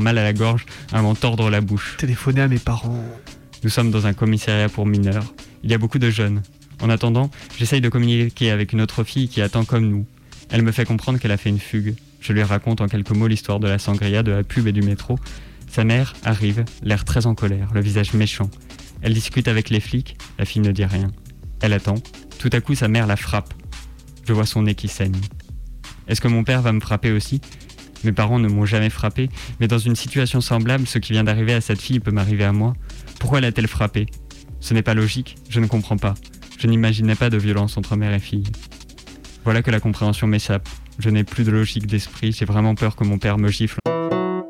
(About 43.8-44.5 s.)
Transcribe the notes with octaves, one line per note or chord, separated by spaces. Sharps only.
E3
F#3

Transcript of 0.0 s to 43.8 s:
mal à la gorge, à m'en tordre la bouche. Téléphoner à mes parents. Nous sommes dans un commissariat pour mineurs. Il y a beaucoup de jeunes. En attendant, j'essaye de communiquer avec une autre fille qui attend comme nous. Elle me fait comprendre qu'elle a fait une fugue. Je lui raconte en quelques mots l'histoire de la sangria, de la pub et du métro. Sa mère arrive, l'air très en colère, le visage méchant. Elle discute avec les flics, la fille ne dit rien. Elle attend. Tout à coup, sa mère la frappe. Je vois son nez qui saigne. Est-ce que mon père va me frapper aussi? Mes parents ne m'ont jamais frappé, mais dans une situation semblable, ce qui vient d'arriver à cette fille peut m'arriver à moi. Pourquoi l'a-t-elle frappé Ce n'est pas logique, je ne comprends pas. Je n'imaginais pas de violence entre mère et fille. Voilà que la compréhension m'échappe. Je n'ai plus de logique d'esprit, j'ai vraiment peur que mon père me gifle